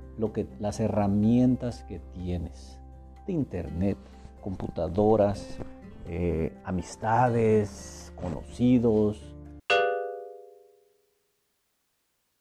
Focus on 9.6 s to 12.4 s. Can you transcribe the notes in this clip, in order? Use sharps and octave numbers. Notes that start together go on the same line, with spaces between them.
G4 G#4 B4 D5 F5 F#6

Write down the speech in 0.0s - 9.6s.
lo que, las herramientas que tienes de internet, computadoras, eh, amistades, conocidos,